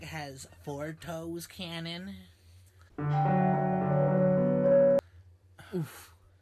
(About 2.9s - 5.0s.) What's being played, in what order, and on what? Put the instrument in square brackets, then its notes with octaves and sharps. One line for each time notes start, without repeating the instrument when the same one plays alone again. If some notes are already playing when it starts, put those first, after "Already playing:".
[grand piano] D3
[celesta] G5
[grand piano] F#3 [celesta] F#5
[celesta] E5
[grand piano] F#3 [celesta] E5
[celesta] D5
[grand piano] D3
[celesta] C#5
B4
[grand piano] F#3
[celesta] C#5
[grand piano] B3
[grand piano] B3 [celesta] C#5